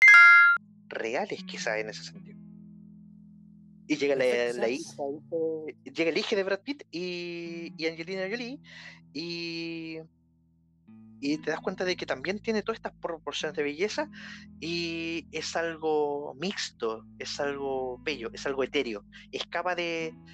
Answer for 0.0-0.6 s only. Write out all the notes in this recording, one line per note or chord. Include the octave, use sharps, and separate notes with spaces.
C7
G#6
F6